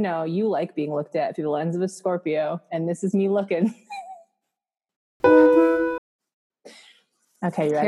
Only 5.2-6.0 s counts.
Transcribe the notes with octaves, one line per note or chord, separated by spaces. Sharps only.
D#4 B4
E4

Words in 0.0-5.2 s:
know you like being looked at through the lens of a Scorpio, and this is me looking.